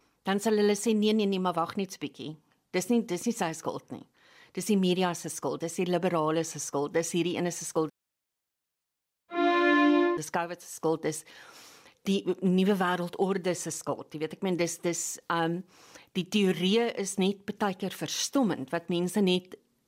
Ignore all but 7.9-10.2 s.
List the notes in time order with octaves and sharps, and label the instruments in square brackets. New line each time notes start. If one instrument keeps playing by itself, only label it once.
[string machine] D4 [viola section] F4